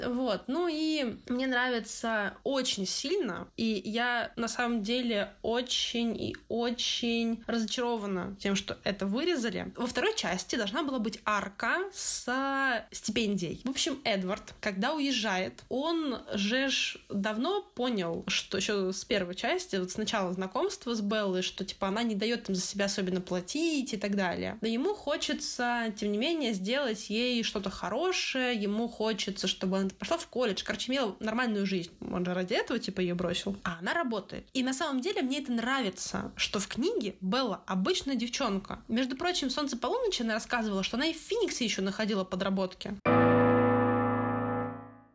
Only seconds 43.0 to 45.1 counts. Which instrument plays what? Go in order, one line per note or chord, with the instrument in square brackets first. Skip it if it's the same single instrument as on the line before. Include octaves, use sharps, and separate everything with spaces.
[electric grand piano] A1 E3 B3 D5 D7